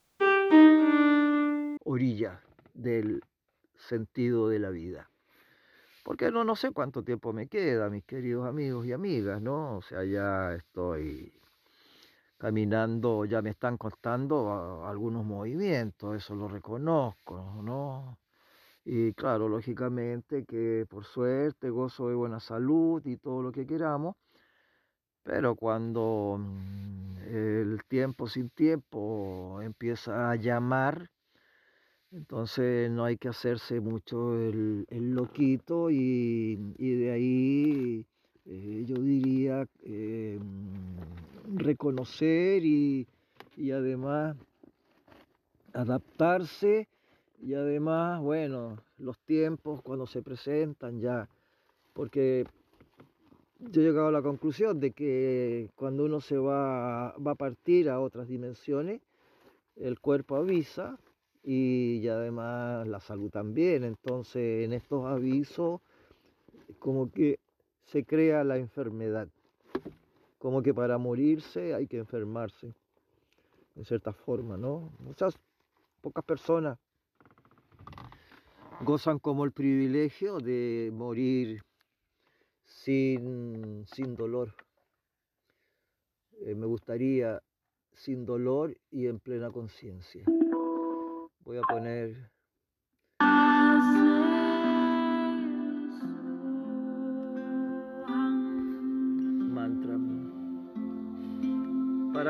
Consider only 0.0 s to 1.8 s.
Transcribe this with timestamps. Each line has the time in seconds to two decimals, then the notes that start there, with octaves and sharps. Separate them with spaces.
0.20 G4
0.51 D#4
0.82 D4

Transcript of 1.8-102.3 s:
orilla del sentido de la vida. Porque no, no sé cuánto tiempo me queda, mis queridos amigos y amigas, ¿no? O sea, ya estoy caminando, ya me están costando algunos movimientos, eso lo reconozco, ¿no? Y claro, lógicamente que por suerte gozo de buena salud y todo lo que queramos, pero cuando mm, el tiempo sin tiempo empieza a llamar, entonces no hay que hacerse mucho el, loquito y de ahí eh, yo diría, eh, reconocer y, y, además adaptarse y además, bueno, los tiempos cuando se presentan ya, porque yo he llegado a la conclusión de que cuando uno se va, va a partir a otras dimensiones, el cuerpo avisa y, y además la salud también, entonces en estos avisos como que se crea la enfermedad. Como que para morirse hay que enfermarse, en cierta forma, ¿no? Muchas, pocas personas gozan como el privilegio de morir sin, sin dolor. Eh, me gustaría sin dolor y en plena conciencia. Voy a poner para